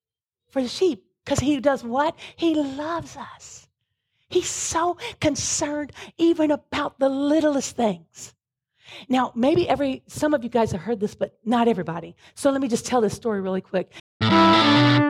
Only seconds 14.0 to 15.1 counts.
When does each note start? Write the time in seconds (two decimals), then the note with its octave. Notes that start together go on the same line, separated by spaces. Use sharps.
14.21 A2
14.30 G2 E4
14.53 A2
14.64 D4
14.76 B2